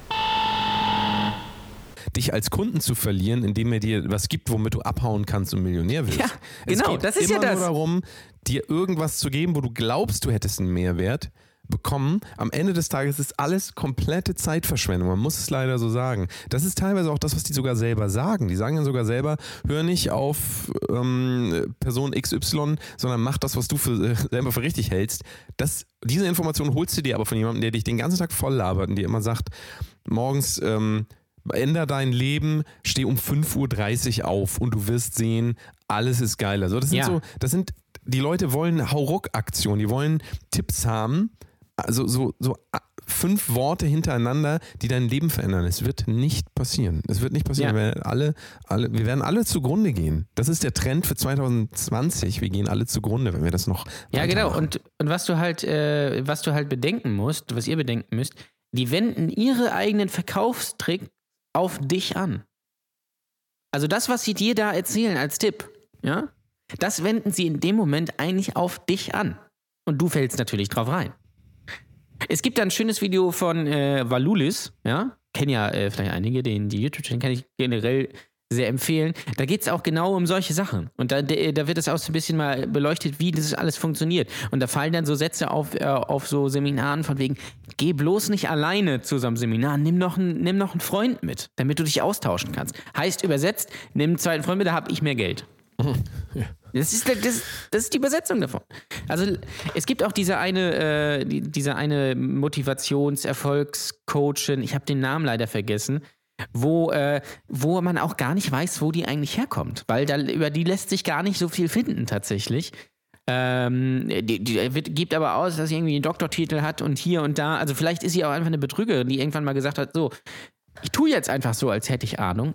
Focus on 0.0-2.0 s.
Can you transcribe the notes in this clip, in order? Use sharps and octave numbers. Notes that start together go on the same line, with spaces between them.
G#2 A4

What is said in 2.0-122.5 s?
dich als Kunden zu verlieren, indem er dir was gibt, womit du abhauen kannst und Millionär wirst. Ja, es genau, geht das ist ja immer das. nur darum, dir irgendwas zu geben, wo du glaubst, du hättest einen Mehrwert bekommen. Am Ende des Tages ist alles komplette Zeitverschwendung. Man muss es leider so sagen. Das ist teilweise auch das, was die sogar selber sagen. Die sagen dann sogar selber, hör nicht auf ähm, Person XY, sondern mach das, was du für, äh, selber für richtig hältst. Das, diese Information holst du dir aber von jemandem, der dich den ganzen Tag voll labert und dir immer sagt, morgens ähm, änder dein Leben, steh um 5.30 Uhr auf und du wirst sehen, alles ist geil. Also das sind Ja. so, das sind, die Leute wollen Hauruck-Aktionen, die wollen Tipps haben, also so, so a- fünf Worte hintereinander, die dein Leben verändern. Es wird nicht passieren. Es wird nicht passieren. Ja. Wir, werden alle, alle, wir werden alle zugrunde gehen. Das ist der Trend für 2020. Wir gehen alle zugrunde, wenn wir das noch. Ja, genau. Und, und was du halt, äh, was du halt bedenken musst, was ihr bedenken müsst, die wenden ihre eigenen Verkaufstricks auf dich an. Also das, was sie dir da erzählen als Tipp, ja, das wenden sie in dem Moment eigentlich auf dich an. Und du fällst natürlich drauf rein. Es gibt da ein schönes Video von äh, Valulis, ja, kennen ja äh, vielleicht einige, den die YouTube-Channel kann ich generell sehr empfehlen. Da geht es auch genau um solche Sachen. Und da, da da wird es auch so ein bisschen mal beleuchtet, wie das alles funktioniert. Und da fallen dann so Sätze auf, äh, auf so Seminaren von wegen, geh bloß nicht alleine zu so einem Seminar, nimm noch, einen, nimm noch einen Freund mit, damit du dich austauschen kannst. Heißt übersetzt, nimm einen zweiten Freund mit, da habe ich mehr Geld. Das ist, das, das ist die Übersetzung davon. Also es gibt auch diese eine, äh, die, diese eine Motivations-Erfolgscoachin, ich habe den Namen leider vergessen, wo, äh, wo man auch gar nicht weiß, wo die eigentlich herkommt. Weil da, über die lässt sich gar nicht so viel finden tatsächlich. Ähm, die, die wird, gibt aber aus, dass sie irgendwie einen Doktortitel hat und hier und da. Also vielleicht ist sie auch einfach eine Betrügerin, die irgendwann mal gesagt hat, so, ich tue jetzt einfach so, als hätte ich Ahnung.